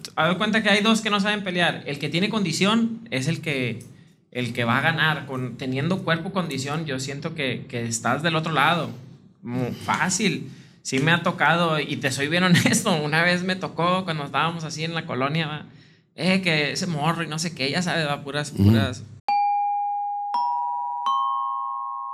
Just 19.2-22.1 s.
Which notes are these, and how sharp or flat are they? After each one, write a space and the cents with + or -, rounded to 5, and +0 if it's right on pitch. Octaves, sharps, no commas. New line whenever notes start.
G#5 -30
B5 -40
C#6 -45